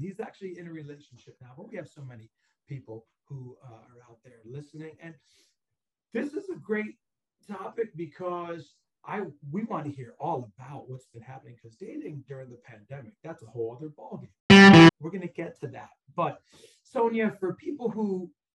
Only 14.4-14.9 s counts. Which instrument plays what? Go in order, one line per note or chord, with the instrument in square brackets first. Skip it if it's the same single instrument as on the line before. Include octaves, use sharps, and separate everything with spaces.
[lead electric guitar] G3
E3